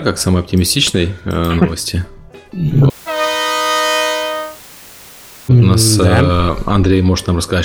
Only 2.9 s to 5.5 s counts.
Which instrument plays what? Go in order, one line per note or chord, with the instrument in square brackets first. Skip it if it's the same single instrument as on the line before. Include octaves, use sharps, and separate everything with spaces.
[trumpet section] D#4 B4 D#5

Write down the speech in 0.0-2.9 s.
как самой оптимистичной э, новости. Вот